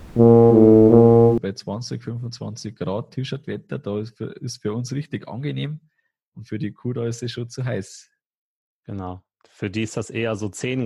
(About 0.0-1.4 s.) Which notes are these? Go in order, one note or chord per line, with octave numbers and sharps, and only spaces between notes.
A#2
A2
A#2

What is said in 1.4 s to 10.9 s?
bei 20, 25 Grad T-Shirt-Wetter, da ist für, ist für uns richtig angenehm und für die Kuh da ist es schon zu heiß. Genau. Für die ist das eher so 10